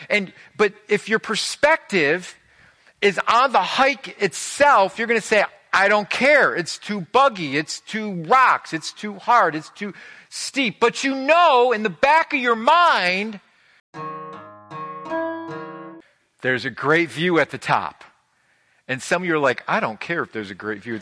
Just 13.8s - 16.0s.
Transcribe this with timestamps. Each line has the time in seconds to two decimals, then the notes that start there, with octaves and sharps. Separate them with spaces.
13.94 D#3 F#3
14.33 G#2
14.71 D#3 F#3
15.05 D#4
15.10 G#2 E4
15.48 D#3 F#3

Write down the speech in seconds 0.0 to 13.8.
And, but if your perspective is on the hike itself, you're going to say, I don't care. It's too buggy. It's too rocks. It's too hard. It's too steep. But you know in the back of your mind,